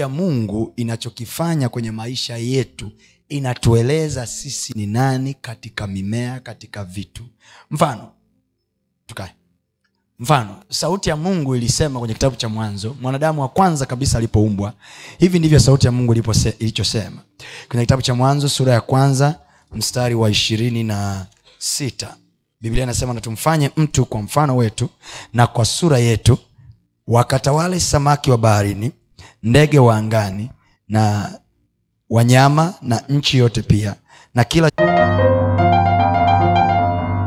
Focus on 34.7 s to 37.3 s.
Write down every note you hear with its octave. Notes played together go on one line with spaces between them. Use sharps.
F3 D#5
F5
G1 D#5
F2 C5
G1
F3 F5
G5
G1
F5
F2 G5
G1 F5
G5
F3 F5
G1 G5
F5
F2
G1